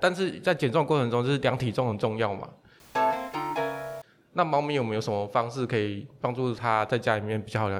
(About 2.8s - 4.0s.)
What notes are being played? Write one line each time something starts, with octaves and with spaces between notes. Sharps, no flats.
A2 C3 A3 B4 C#5 A5
A#3 C4
D3 D#4 F4 G5 A#5
C#3 A#4 B4 D5 E5 G#5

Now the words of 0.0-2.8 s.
但是在减重过程中，就是量体重很重要嘛。